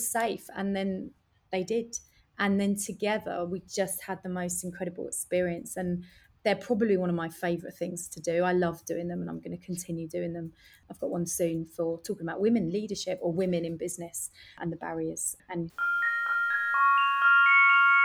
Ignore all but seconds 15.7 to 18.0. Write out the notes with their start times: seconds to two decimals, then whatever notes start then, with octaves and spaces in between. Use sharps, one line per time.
15.78 F6
16.02 A#6
16.26 F6
16.50 G#6
16.74 C#6
16.98 F7
17.22 F6
17.46 C#7
17.70 F7